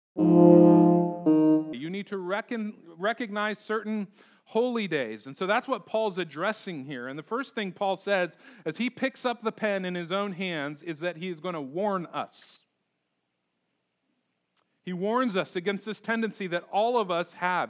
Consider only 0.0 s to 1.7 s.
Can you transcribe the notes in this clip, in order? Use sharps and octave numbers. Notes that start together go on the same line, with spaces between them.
G#2 F3
D#3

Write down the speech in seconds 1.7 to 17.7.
You need to reckon, recognize certain holy days. And so that's what Paul's addressing here. And the first thing Paul says as he picks up the pen in his own hands is that he is going to warn us. He warns us against this tendency that all of us have.